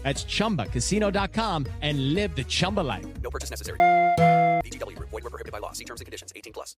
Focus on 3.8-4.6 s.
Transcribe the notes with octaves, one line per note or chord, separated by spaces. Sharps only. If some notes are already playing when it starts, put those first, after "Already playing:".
Already playing: F3 F5
E3 F5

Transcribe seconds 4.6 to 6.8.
VGW. Void were prohibited by law. See terms and conditions. 18 plus.